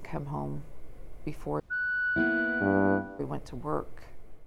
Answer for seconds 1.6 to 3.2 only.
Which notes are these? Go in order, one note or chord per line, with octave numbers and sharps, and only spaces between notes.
F#6
A#3 B3 E4
G2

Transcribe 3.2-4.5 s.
he went to work.